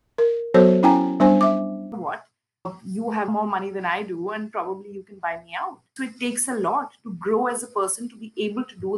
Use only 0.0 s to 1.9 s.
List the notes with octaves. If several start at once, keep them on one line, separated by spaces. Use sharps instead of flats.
A#4
F#3 B3 F#4 A4 C5 C#5
C#4 E4 G5 G#5 A#5
G3 B3 D4 C5 G#5
E5 D6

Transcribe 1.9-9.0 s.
what you have more money than i do and probably you can buy me out. So it takes a lot to grow as a person to be able to do